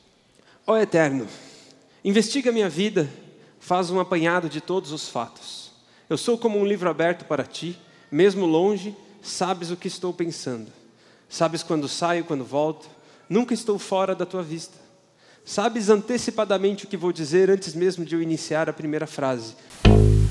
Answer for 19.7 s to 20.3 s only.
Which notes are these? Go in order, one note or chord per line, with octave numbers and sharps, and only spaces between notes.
G#1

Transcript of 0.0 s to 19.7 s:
Ó Eterno, investiga minha vida, faz um apanhado de todos os fatos. Eu sou como um livro aberto para ti, mesmo longe, sabes o que estou pensando. Sabes quando saio, quando volto. Nunca estou fora da tua vista. Sabes antecipadamente o que vou dizer antes mesmo de eu iniciar a primeira frase.